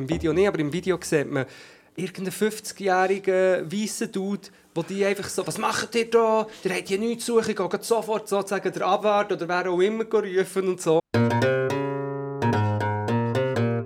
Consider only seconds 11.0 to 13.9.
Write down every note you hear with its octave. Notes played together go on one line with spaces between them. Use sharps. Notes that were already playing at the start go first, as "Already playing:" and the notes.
A#2
A#2
C3
C#3
A#2
G#2
G#2
A#2
C3
A#2